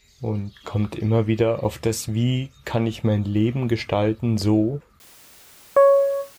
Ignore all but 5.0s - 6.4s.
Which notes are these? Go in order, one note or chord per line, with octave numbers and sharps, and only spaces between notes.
C#5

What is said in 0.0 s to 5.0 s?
und kommt immer wieder auf das, wie kann ich mein Leben gestalten so,